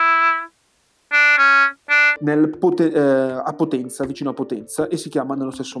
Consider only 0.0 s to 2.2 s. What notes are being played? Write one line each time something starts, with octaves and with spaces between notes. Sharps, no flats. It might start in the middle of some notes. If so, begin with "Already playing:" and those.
Already playing: E4
D4
C#4
D4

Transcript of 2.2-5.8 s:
Pote- eh, a Potenza, vicino a Potenza, e si chiama nello stesso